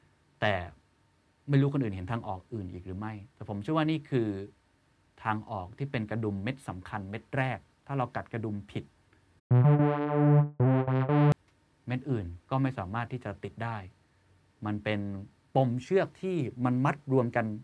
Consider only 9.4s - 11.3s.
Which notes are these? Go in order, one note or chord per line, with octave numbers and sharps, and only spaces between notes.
B2
D3
D3
B2
C3
C3
D3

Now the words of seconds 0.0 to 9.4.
แต่ไม่รู้คนอื่นเห็นทางออกอื่นอีกหรือไม่ แต่ผมเชื่อว่านี่คือทางออกที่เป็นกระดุมเม็ดสำคัญเม็ดแรก ถ้าเรากัดกระดุมผิด